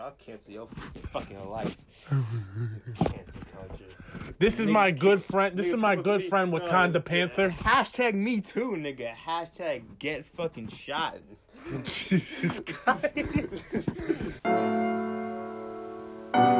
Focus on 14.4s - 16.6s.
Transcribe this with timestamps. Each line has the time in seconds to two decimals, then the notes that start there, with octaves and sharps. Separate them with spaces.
14.45 A2 F#3 A3 F5
16.34 B2 G3 B3 D4 F#5